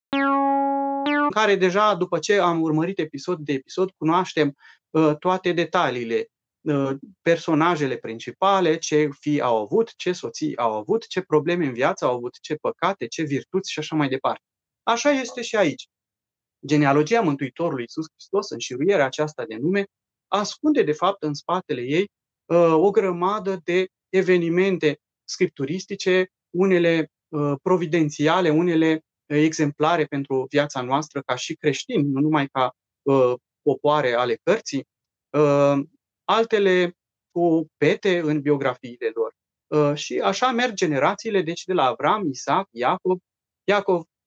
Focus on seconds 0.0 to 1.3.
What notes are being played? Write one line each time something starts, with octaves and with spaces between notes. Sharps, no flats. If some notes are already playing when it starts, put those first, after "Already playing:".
C#4
D4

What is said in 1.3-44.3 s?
care deja după ce am urmărit episod de episod, cunoaștem uh, toate detaliile, uh, personajele principale, ce fii au avut, ce soții au avut, ce probleme în viață au avut, ce păcate, ce virtuți și așa mai departe. Așa este și aici. Genealogia Mântuitorului Iisus Hristos, înșiruirea aceasta de nume, ascunde de fapt în spatele ei uh, o grămadă de evenimente scripturistice, unele uh, providențiale, unele uh, exemplare pentru viața noastră ca și creștini, nu numai ca popoare ale cărții, altele cu pete în biografiile lor. Și așa merg generațiile, deci de la Avram, Isaac, Iacov. Iacov